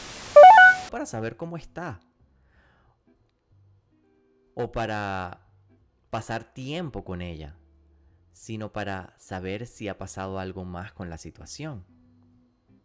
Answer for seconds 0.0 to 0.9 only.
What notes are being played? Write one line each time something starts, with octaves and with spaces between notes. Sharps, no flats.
D5
F#5
A5
F#5